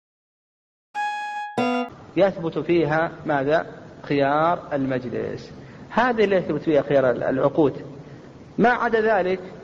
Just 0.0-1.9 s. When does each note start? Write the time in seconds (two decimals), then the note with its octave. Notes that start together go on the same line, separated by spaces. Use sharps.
0.95 G#5
1.58 B3 F5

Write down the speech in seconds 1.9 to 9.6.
يثبت فيها ماذا؟ خيار المجلس. هذه اللي يثبت فيها خيار العقود. ما عدا ذلك